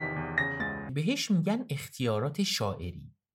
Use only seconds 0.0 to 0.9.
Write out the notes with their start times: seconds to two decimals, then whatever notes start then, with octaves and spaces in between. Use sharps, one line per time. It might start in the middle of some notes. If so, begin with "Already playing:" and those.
Already playing: E2 C3 D#3 B6
0.16 E2
0.38 C#3 A#6
0.60 C#2 A6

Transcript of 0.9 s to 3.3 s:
بهش میگن اختیارات شاعری.